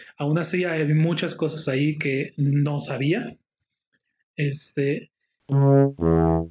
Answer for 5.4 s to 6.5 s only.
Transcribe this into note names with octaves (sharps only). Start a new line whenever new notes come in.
C#3
E2